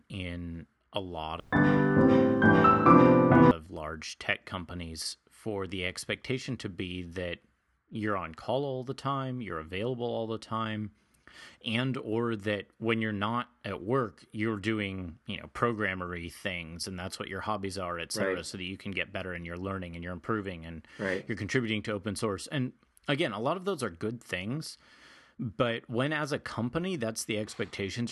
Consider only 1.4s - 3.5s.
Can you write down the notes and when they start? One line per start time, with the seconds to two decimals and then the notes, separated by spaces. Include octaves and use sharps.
1.52 G2 D3 G3 B3 D4 A6
1.96 A2 G3 C4
2.42 A2 E3 G3 D4 G6
2.64 E6
2.86 C3 F3 B3 D4 D6
3.30 C3 E3 B3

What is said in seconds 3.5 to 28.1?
of large tech companies for the expectation to be that you're on call all the time, you're available all the time, and or that when you're not at work you're doing you know programmery things and that's what your hobbies are etc right. so that you can get better and you're learning and you're improving and right. you're contributing to open source and again a lot of those are good things but when as a company that's the expectations